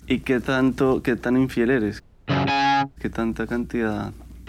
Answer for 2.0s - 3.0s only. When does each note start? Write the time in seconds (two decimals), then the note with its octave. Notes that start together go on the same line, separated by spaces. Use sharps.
2.29 C#2 F#2
2.47 C#3 G#5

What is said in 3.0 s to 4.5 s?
¿Qué tanta cantidad